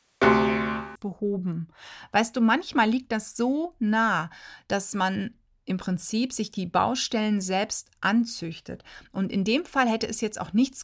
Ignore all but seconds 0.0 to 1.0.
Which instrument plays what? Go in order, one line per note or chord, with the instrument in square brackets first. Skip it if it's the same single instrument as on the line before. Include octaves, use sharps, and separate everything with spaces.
[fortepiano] D2 C3